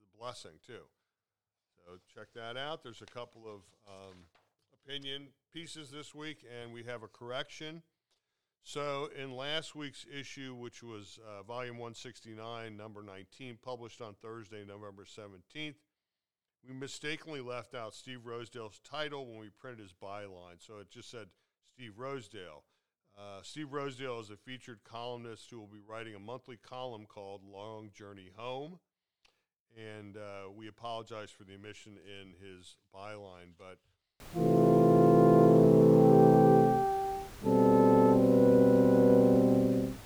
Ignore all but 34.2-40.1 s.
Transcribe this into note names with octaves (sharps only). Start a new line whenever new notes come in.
C3 E3 A3 F4
G4
B2 G3 C4 A4
B4